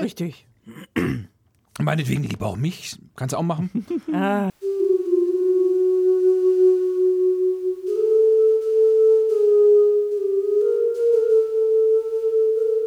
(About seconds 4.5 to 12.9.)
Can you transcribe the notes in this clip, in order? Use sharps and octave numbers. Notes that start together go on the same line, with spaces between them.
G4
F4
F#4
F4
F#4
G#4
A4
A4
G#4
G#4
G4
G#4
A#4
A#4
A4
A4
A#4
A4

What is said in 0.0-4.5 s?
Richtig. Meinetwegen lieb auch mich. Kannst du auch machen.